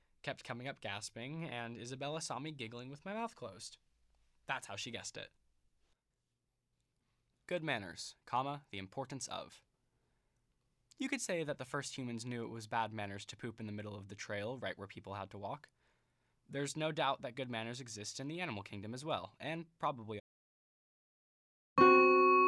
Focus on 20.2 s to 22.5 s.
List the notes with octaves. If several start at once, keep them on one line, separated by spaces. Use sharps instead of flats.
C4 F#4 C#6